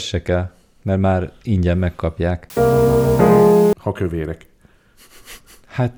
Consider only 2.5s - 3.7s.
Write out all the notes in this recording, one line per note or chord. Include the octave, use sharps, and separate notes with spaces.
C2 A#3
C2
C2
C2
F3 G#3
F3